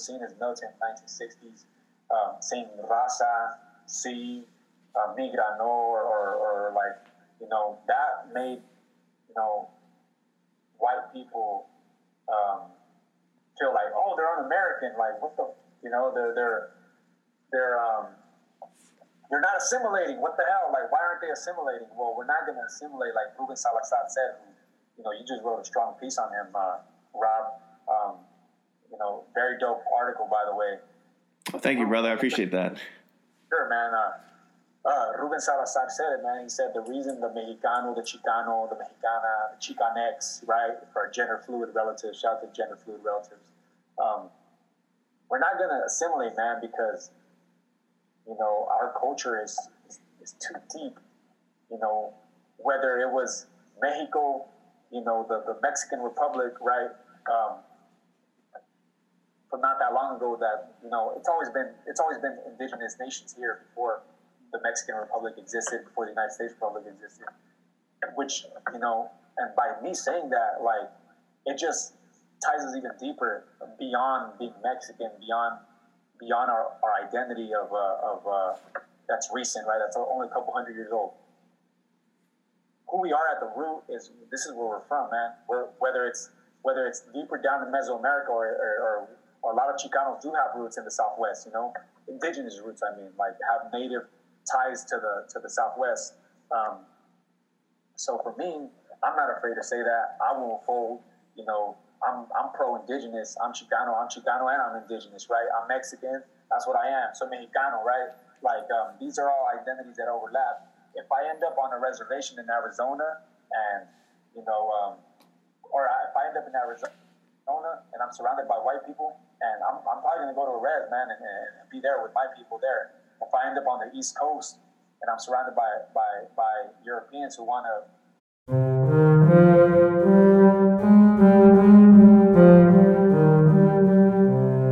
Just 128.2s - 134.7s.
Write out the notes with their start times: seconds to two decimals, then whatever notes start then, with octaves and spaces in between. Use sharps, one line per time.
128.49 C3
128.88 D#3
129.26 F3
130.03 G3
130.80 G#3
131.19 G3
131.57 G#3
131.95 G3
132.35 F3
132.72 G3
133.12 D#3
133.50 G3
133.88 G3
134.28 C3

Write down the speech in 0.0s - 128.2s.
seen as militant in the 1960s, um, saying raza, si, uh, migra no, or, or, or like you know that made you know white people um, feel like, oh, they're un-American. Like, what the, you know, they're they're they're um, they're not assimilating. What the hell? Like, why aren't they assimilating? Well, we're not going to assimilate, like Ruben Salazar said. You know, you just wrote a strong piece on him, uh, Rob. Um, you know, very dope article, by the way. Oh, thank you, brother. I appreciate that. Sure, man. Uh, uh, Ruben Salazar said it, man. He said the reason the Mexicano, the Chicano, the Mexicana, the Chicanex, right, for gender fluid relatives, shout out to gender fluid relatives. Um, we're not going to assimilate, man, because, you know, our culture is, is, is too deep. You know, whether it was Mexico, you know, the, the Mexican Republic, right? Um, from not that long ago that you know it's always been it's always been indigenous nations here before the Mexican Republic existed before the United States Republic existed which you know and by me saying that like it just ties us even deeper beyond being Mexican beyond beyond our, our identity of uh, of uh, that's recent right? That's only a couple hundred years old. Who we are at the root is this is where we're from man. We're, whether it's whether it's deeper down in Mesoamerica or, or, or a lot of Chicanos do have roots in the Southwest, you know, indigenous roots. I mean, like have native ties to the to the Southwest. Um, so for me, I'm not afraid to say that. I won't fold. You know, I'm I'm pro-indigenous. I'm Chicano. I'm Chicano and I'm indigenous, right? I'm Mexican. That's what I am. So Mexicano, right? Like um, these are all identities that overlap. If I end up on a reservation in Arizona, and you know, um, or if I end up in Arizona and I'm surrounded by white people, and I'm, I'm probably gonna go to a res, man, and, and be there with my people there. If I end up on the East Coast and I'm surrounded by by by Europeans who want to